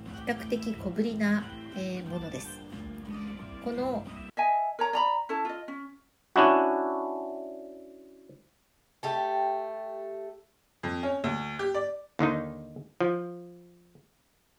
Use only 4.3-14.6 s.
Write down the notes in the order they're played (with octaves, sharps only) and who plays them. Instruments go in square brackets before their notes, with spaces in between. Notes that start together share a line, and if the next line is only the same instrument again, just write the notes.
[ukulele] D#5 E5 G#5
A#4 C#5 A#5
D5 A#5 B5
C#4 E4 A4 A5
F4 D#5
C#4
[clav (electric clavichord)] C#4 D4 E4 F#4
[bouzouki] A3 G4 A5
[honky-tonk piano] F2
C#4
D2
G4
D5
[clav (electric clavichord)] D#2 D3 D#3 D#4
F3